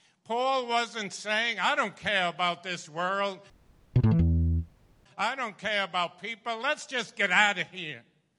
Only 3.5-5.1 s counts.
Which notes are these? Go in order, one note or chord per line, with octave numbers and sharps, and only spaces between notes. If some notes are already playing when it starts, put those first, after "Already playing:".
B2
A2
E3
E2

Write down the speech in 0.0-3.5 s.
Paul wasn't saying, I don't care about this world.